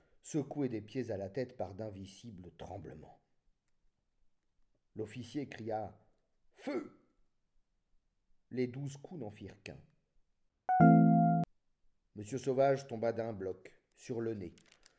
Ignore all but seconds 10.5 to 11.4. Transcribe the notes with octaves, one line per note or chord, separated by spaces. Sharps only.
F#5
E3 A3 C4 F5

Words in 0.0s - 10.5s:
secoués des pieds à la tête par d'invisibles tremblements. L'officier cria Feu Les douze coups n'en firent qu'un.